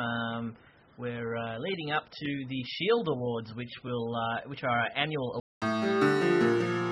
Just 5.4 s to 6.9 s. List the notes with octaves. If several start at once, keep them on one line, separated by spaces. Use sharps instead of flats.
A2
G3
D3
F3
A#2
F3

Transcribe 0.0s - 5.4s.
Um, we're uh, leading up to the Shield Awards, which will uh, which are our annual